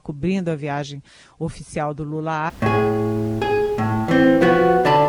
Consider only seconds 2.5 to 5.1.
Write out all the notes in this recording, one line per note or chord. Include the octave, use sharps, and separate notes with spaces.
A2 G#4
G#4
A2
E3 C4
F3 B3 F#4
D3 D5 A5 B5